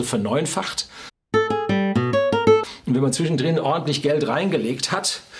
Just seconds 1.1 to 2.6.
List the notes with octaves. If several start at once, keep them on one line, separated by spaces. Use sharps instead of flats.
A4
G#4
G3
B2
C#5
A#4
A4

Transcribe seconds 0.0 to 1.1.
verneunfacht.